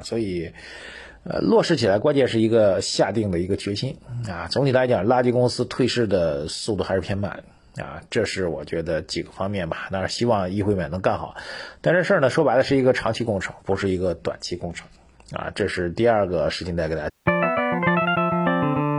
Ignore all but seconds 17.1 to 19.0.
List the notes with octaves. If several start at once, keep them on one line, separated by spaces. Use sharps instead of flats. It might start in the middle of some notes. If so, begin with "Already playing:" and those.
F3 D5
B3 E5
B3 D5
F3
C5
F3 D5
F3 E5
F5
F3 E5
F3
C4 D5
D3
D3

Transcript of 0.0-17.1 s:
所以。呃，落实起来关键是一个下定的一个决心啊。总体来讲，垃圾公司退市的速度还是偏慢啊。这是我觉得几个方面吧。当然，希望议会们能干好。但这事儿呢，说白了是一个长期工程，不是一个短期工程啊。这是第二个事情带给大家。